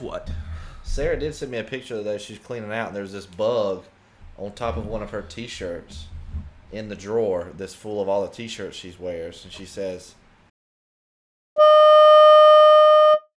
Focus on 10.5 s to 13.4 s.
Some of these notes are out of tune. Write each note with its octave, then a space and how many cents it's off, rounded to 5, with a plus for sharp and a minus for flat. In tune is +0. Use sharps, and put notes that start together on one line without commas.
D#5 -30